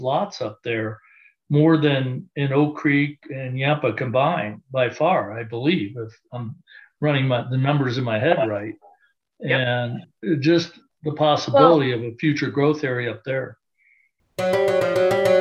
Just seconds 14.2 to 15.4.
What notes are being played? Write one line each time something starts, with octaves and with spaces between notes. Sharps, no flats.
F#3
G3
F#3
F3
F#3
G3
F#3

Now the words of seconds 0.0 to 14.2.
lots up there, more than in Oak Creek and Yampa combined by far, I believe, if I'm running my, the numbers in my head right. Yep. And just the possibility well, of a future growth area up there.